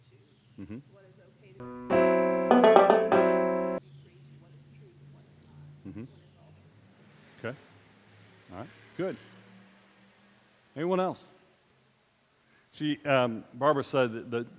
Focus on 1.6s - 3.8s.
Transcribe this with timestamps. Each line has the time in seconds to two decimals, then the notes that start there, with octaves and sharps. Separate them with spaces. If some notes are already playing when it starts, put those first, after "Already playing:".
Already playing: B2 B3
1.90 F#3 C4 E4
2.51 B3
2.64 A3
2.76 G3
2.90 A3
3.11 F#3 G3 C4 E4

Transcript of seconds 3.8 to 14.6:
be preached, what is truth, and what is not, Mhm. all true. Okay. All right. Good. Anyone else? She, um, Barbara said that, that